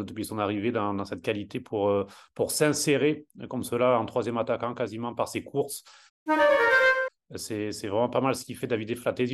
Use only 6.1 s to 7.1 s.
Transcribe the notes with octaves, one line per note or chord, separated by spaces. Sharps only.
D#4
D5
C#5
A#4
C5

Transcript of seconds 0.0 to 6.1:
depuis son arrivée dans, cette qualité pour, pour s'insérer comme cela en troisième attaquant quasiment par ses courses.